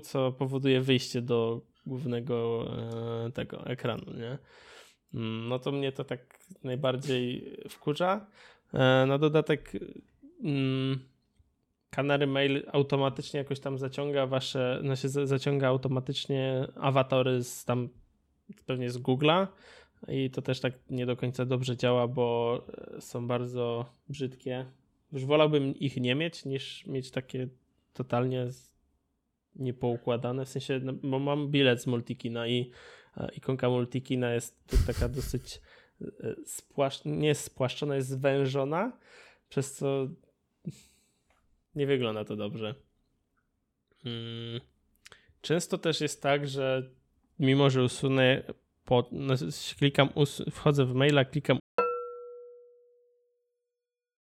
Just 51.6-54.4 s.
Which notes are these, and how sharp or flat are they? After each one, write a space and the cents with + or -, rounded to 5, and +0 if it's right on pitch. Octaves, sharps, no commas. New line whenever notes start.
B4 -35